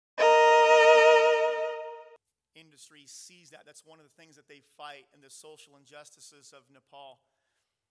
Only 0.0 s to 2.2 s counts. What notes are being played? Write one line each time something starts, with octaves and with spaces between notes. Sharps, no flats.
A#4 D#5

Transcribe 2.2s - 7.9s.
industry, he sees that. That's one of the things that they fight in the social injustices of Nepal.